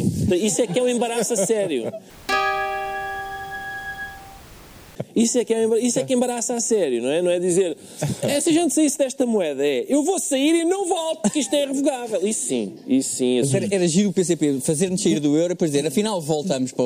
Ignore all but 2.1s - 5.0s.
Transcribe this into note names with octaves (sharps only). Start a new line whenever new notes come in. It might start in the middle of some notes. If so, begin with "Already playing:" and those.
G4 D#5 G#6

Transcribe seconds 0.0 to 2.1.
Isso é que é um embaraço a sério.